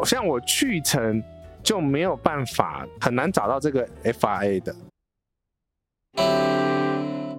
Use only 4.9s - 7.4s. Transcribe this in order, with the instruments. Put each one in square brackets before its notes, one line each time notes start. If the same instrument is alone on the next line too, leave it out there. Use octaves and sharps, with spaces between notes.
[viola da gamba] D3 C4 D4 [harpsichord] F#3 E4 [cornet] G4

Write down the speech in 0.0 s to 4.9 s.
像我去程 就没有办法，很难找到这个 FIA 的